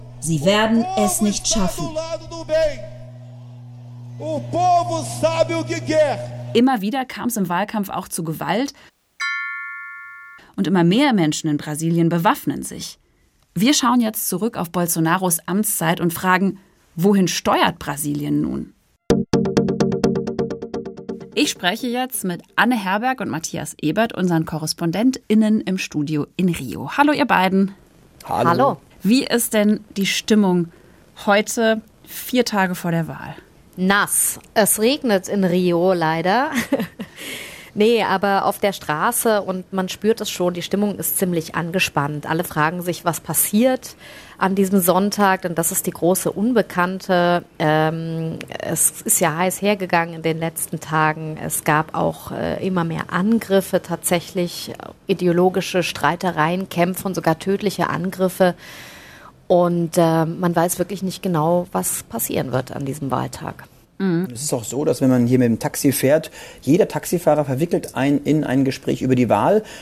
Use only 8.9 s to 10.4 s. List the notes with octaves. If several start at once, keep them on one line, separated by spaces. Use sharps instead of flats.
C#6 F6 A6 C7 C#7